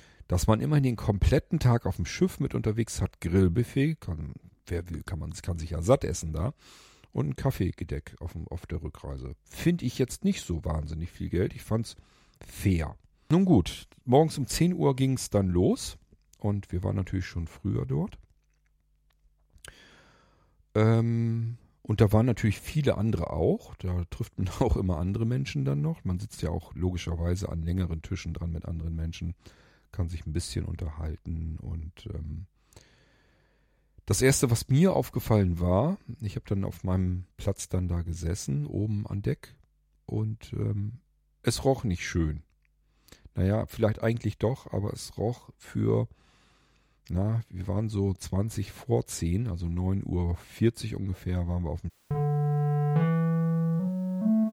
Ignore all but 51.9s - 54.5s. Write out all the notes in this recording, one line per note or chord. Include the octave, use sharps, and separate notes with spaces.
D3
E3
F#3
A3